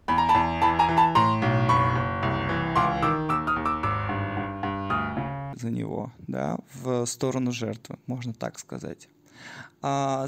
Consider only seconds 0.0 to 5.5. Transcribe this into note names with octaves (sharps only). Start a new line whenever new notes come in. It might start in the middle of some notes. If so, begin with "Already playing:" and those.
E2 B5
A#5
A5 B5
E2
E3 A5 B5
G#5 A#5
E3
A5 B5
A2 A#5 C6
B1
F#1 B5 C#6
F#1
C2
E3
C#2 C6 D6
D#3 D6 E6
D#2 D6 E6
D#6 F6
D#2
D6 E6
G#1 D6 E6
G2
G2
G2
D2 D#6 F6
C#3